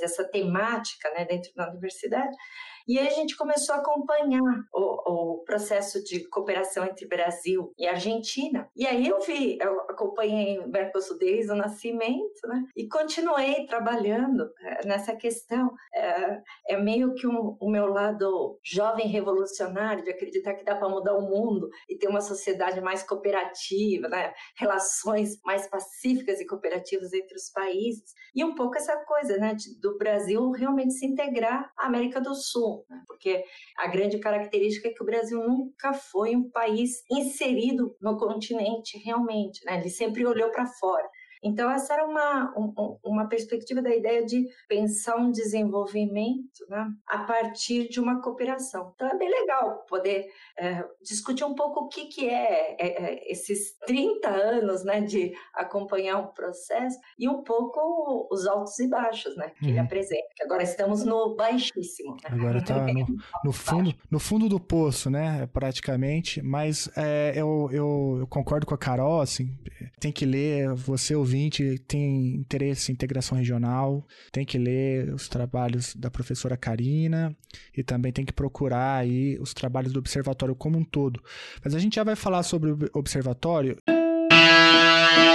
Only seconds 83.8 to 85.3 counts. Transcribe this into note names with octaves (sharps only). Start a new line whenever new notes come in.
E4
E3 E4
E4
E4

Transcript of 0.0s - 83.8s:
essa temática né, dentro da universidade. E aí a gente começou a acompanhar o, o, processo de cooperação entre Brasil e Argentina. E aí eu vi, eu acompanhei o Mercosul desde o nascimento, né? E continuei trabalhando é, nessa questão. É, é meio que um, o meu lado jovem revolucionário de acreditar que dá para mudar o mundo e ter uma sociedade mais cooperativa, né? Relações mais pacíficas e cooperativas entre os países. E um pouco essa coisa, né? De, do Brasil realmente se integrar à América do Sul né? porque a grande característica é que o Brasil nunca foi um país inserido no continente realmente, né? ele sempre olhou para fora. Então, essa era uma, um, uma perspectiva da ideia de pensar um desenvolvimento né, a partir de uma cooperação. Então, é bem legal poder é, discutir um pouco o que, que é, é, é, esses 30 anos né, de acompanhar um processo e um pouco os altos e baixos né, que uhum. ele apresenta. Que agora estamos no baixíssimo. Né? Agora está no, no, fundo, no fundo do poço, né, praticamente. Mas é, eu, eu, eu concordo com a Carol, assim, tem que ler, você ouviu ouvinte tem interesse em integração regional, tem que ler os trabalhos da professora Karina e também tem que procurar aí os trabalhos do observatório como um todo. Mas a gente já vai falar sobre o observatório.